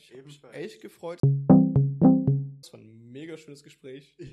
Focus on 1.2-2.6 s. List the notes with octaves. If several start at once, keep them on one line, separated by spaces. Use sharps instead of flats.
C#3
E3 G3 C4
C#3
E3 G3 C4
C#3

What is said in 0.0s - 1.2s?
Ich habe mich echt gefreut.